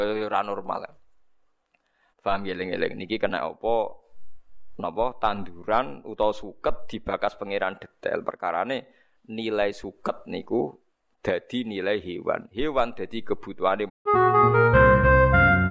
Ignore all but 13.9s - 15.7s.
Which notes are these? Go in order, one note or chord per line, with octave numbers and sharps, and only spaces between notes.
G#4
A#2 F#4
G#4
A#2
A#4
C2 C5
C2 C5
F#2 F5